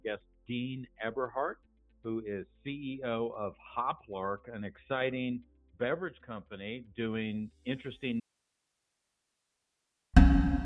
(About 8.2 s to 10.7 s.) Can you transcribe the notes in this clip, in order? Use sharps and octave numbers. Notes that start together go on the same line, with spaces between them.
C#4